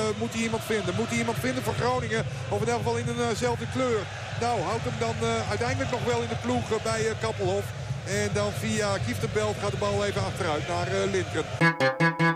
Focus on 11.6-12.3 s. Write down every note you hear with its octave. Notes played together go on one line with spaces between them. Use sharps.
E3
C3
E3
E3